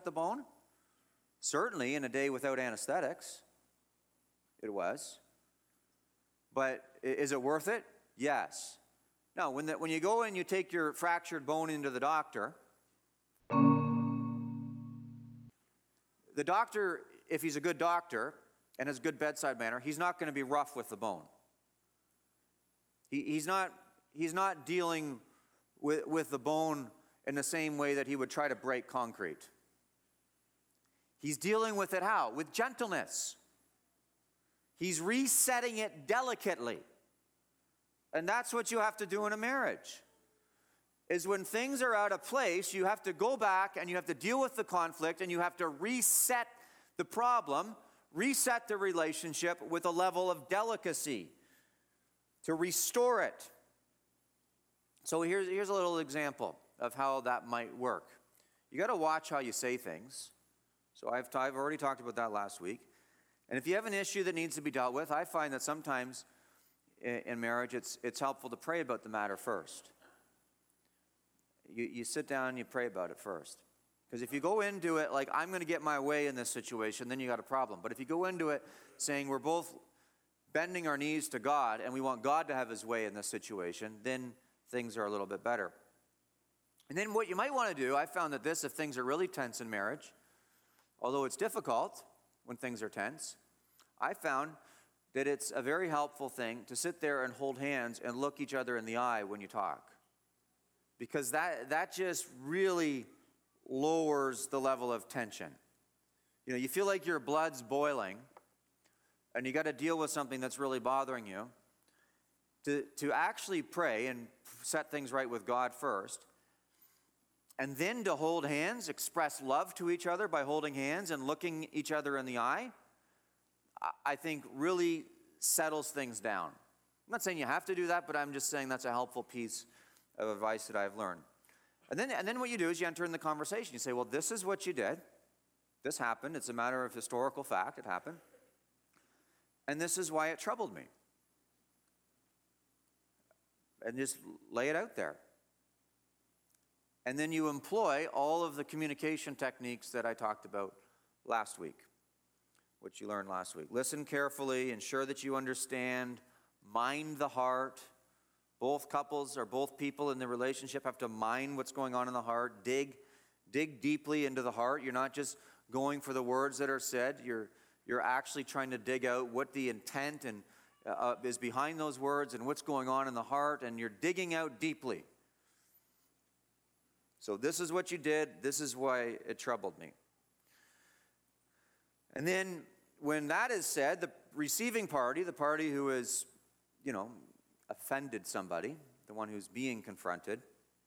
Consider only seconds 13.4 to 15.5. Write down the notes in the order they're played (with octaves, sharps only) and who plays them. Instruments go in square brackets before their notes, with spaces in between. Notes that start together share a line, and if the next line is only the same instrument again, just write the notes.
[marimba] A#2 D3 A#3 C#4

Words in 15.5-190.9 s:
the doctor, if he's a good doctor and has good bedside manner, he's not going to be rough with the bone. He, he's, not, he's not dealing with, with the bone in the same way that he would try to break concrete. He's dealing with it how? With gentleness. He's resetting it delicately. And that's what you have to do in a marriage. Is when things are out of place, you have to go back and you have to deal with the conflict and you have to reset the problem, reset the relationship with a level of delicacy to restore it. So here's, here's a little example of how that might work. You got to watch how you say things. So I've, I've already talked about that last week. And if you have an issue that needs to be dealt with, I find that sometimes in, in marriage it's, it's helpful to pray about the matter first. You, you sit down and you pray about it first. Because if you go into it like, I'm going to get my way in this situation, then you got a problem. But if you go into it saying we're both bending our knees to God and we want God to have his way in this situation, then things are a little bit better. And then what you might want to do, I found that this, if things are really tense in marriage, although it's difficult when things are tense, I found that it's a very helpful thing to sit there and hold hands and look each other in the eye when you talk. Because that, that just really lowers the level of tension. You know, you feel like your blood's boiling and you got to deal with something that's really bothering you to, to actually pray and set things right with God first, and then to hold hands, express love to each other by holding hands and looking each other in the eye, I think really settles things down. I'm not saying you have to do that, but I'm just saying that's a helpful piece of advice that I've learned. And then, and then what you do is you enter in the conversation. You say, well, this is what you did. This happened. It's a matter of historical fact. It happened. And this is why it troubled me and just lay it out there. And then you employ all of the communication techniques that I talked about last week, which you learned last week. Listen carefully, ensure that you understand, mind the heart. Both couples or both people in the relationship have to mind what's going on in the heart, dig, dig deeply into the heart. You're not just going for the words that are said, you're, you're actually trying to dig out what the intent and uh, uh is behind those words and what's going on in the heart, and you're digging out deeply. So, this is what you did. This is why it troubled me. And then, when that is said, the receiving party, the party who is, you know, offended somebody, the one who's being confronted,